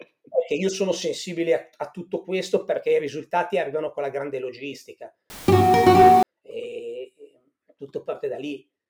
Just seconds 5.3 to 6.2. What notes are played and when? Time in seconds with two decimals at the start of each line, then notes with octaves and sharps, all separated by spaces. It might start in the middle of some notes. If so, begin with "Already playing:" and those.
5.48 G4
5.52 A#2 F#4
5.74 A#4
5.86 F#4
5.95 G4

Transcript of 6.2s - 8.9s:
e, tutto parte da lì.